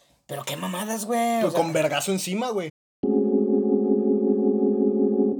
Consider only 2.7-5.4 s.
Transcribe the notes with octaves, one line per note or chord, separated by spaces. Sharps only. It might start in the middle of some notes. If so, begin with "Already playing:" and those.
G#3 A3 C4 C#4 F#4 G#4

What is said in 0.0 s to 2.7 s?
Pero qué mamadas, güey. Pero o sea, con vergazo encima, güey.